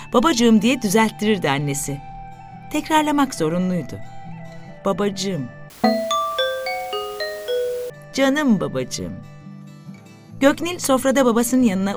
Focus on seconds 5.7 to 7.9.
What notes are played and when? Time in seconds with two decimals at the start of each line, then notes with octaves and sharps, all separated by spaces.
5.84 A3 B3 E5
6.11 D6
6.39 C5
6.66 F#5
6.93 G#4
7.20 D#5
7.48 B4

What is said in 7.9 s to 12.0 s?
canım babacığım. Göknil sofrada babasının yanına